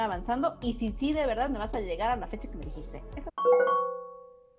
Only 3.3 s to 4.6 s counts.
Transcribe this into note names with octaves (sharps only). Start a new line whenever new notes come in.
C#6
B4
G5
C5
C#6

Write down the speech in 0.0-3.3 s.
avanzando y si sí de verdad me vas a llegar a la fecha que me dijiste. Eso